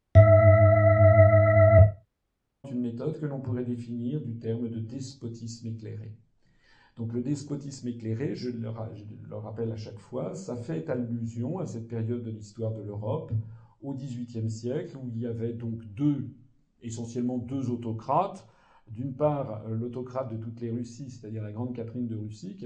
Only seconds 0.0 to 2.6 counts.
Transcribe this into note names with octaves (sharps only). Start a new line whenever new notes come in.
G#2 E5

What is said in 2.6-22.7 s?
une méthode que l'on pourrait définir du terme de despotisme éclairé. Donc le despotisme éclairé, je le, rappelle à chaque fois, ça fait allusion à cette période de l'histoire de l'Europe, au XVIIIe siècle, où il y avait donc deux, essentiellement deux autocrates, d'une part, euh, l'autocrate de toutes les Russies, c'est-à-dire la grande Catherine de Russie, qui